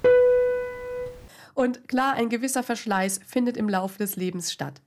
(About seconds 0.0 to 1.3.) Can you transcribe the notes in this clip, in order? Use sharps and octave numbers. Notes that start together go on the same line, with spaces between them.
B4